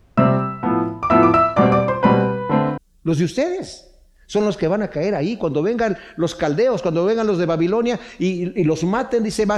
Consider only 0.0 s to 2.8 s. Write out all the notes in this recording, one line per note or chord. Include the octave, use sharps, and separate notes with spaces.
C3 G3 C4 E5 E6
A2 F3 B3
D6
A2 F3 B3 E5 E6
D6
E5 E6
B2 G3 C4 D5 D6
D5 D6
C5 C6
B2 G3 C4 B4 B5
D3 A3 C4